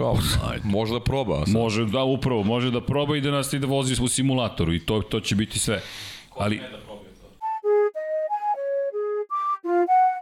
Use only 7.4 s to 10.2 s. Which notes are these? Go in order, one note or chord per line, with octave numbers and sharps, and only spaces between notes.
A5
G#4
D#5
G#5
C#5
G#4
D6
F4
F#5